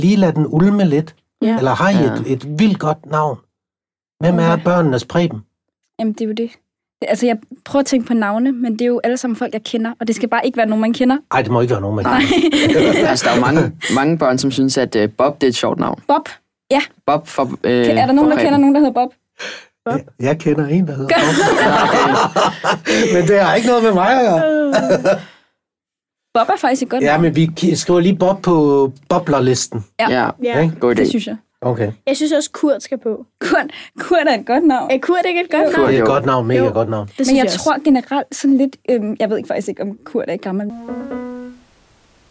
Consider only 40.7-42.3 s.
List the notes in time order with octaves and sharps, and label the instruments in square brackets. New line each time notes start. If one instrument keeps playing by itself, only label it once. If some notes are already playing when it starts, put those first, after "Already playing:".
Already playing: [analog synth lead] A#3
[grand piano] B3
C#4
B3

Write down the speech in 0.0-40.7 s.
lige lade den ulme lidt. Ja. Eller har I Ja. et, et vildt godt navn? Hvem er Okay. børnenes Preben? Jamen, det er jo det. Altså, jeg prøver at tænke på navne, men det er jo alle sammen folk, jeg kender, og det skal bare ikke være nogen, man kender. Ej, det må ikke være nogen, man Nej. altså, der er jo mange, mange børn, som synes, at uh, Bob det er et sjovt navn. Bob. Bob for... Uh, Er der nogen, der kender nogen, der hedder Bob? Jeg, jeg kender en, der hedder Bob. Men det har ikke noget med mig at gøre. Bob er faktisk et godt Ja, men vi skriver lige Bob på boblerlisten. Ja. Ja, Ja. Ikke? god idé. Det synes jeg. Okay. Jeg synes også, Kurt skal på. Kurt, Kurt er et godt navn. Er Kurt ikke et godt Kurt, navn? Det er et jo. godt navn, mega Jo. godt navn. Det Men jeg også. tror generelt sådan lidt, øhm, jeg ved ikke faktisk ikke, om Kurt er et gammelt